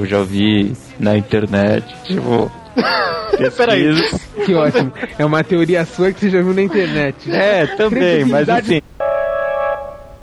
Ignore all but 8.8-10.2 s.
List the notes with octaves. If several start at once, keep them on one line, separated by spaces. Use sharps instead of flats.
C#5 D5 E5 G#5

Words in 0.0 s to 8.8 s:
já vi na internet, tipo. Peraí. Que ótimo. É uma teoria sua que você já viu na internet. É, também, mas assim.